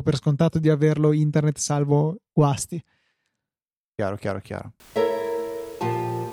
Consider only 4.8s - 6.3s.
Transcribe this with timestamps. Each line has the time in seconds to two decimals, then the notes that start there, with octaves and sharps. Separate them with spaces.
4.96 E4 A4 A#4 C#5 E5
5.81 A#2 F3 F4 G4 A5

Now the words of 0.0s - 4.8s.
per scontato di averlo internet salvo guasti. Chiaro, chiaro, chiaro.